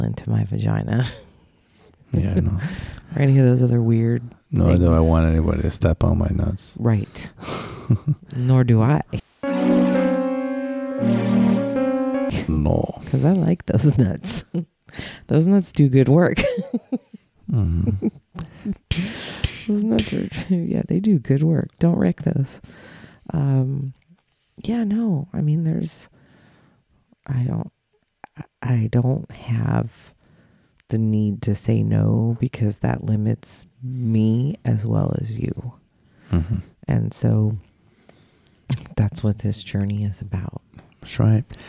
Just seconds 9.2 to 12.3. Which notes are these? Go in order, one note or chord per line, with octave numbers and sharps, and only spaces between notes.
F#3 B3 C#4 D4 C#5
C#4 C#5
C4 C5
C5
A#2 G3 A#3 C#4 C#5
D5
C#4 C#5
C#4 C#5
C4 C5
C#4 C#5